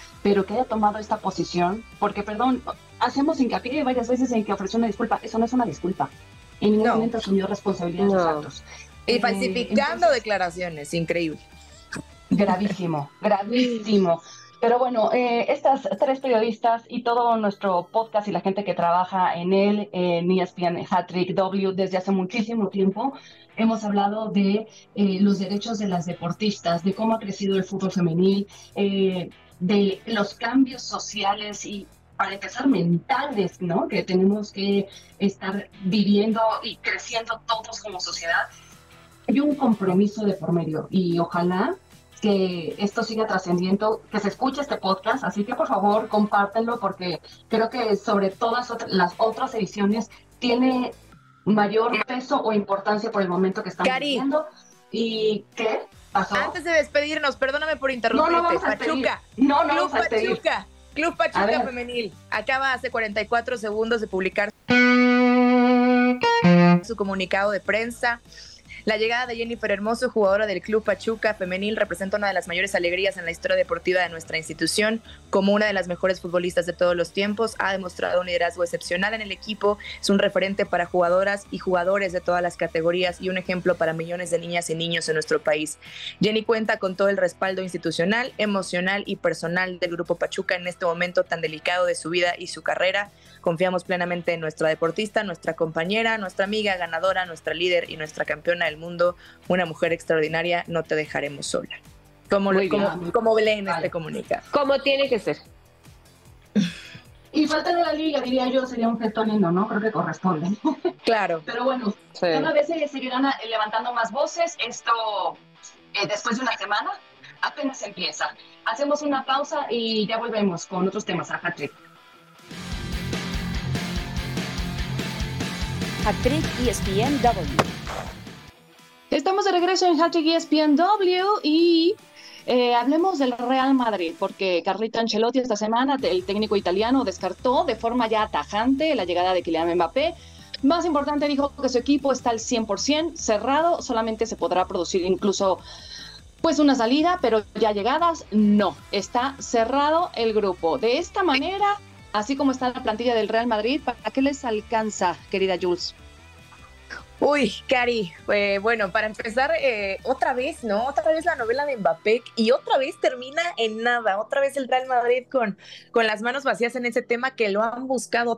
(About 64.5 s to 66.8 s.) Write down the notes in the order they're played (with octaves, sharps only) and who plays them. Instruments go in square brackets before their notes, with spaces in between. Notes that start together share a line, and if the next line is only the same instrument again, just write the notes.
[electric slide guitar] B3
A#4
F3